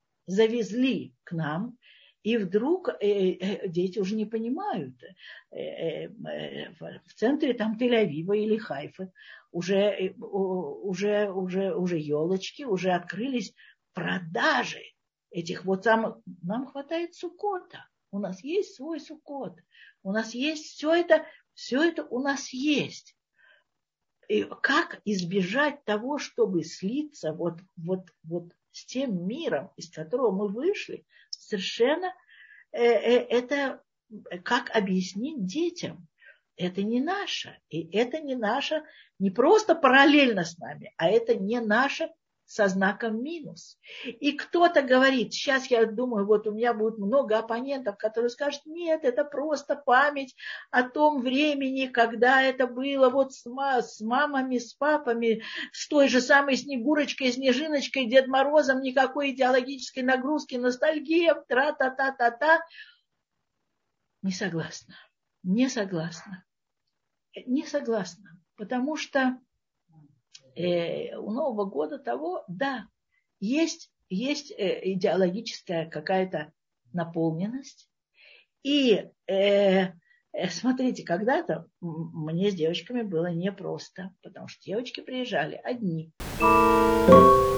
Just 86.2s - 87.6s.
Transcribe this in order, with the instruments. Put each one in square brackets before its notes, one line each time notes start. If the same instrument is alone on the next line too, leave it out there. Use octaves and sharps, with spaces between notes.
[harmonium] A3 E4 A#4 [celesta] B5 D6 E7
[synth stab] F#2 C3 [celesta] G4 B4 [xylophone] C5 C#6